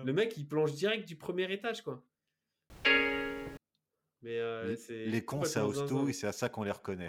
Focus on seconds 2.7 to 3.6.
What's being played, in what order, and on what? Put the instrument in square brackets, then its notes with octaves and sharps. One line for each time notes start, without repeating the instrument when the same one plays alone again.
[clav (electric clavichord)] C#4 G#4 A#4 C#5 D5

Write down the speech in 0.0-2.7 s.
Le mec, il plonge direct du premier étage, quoi.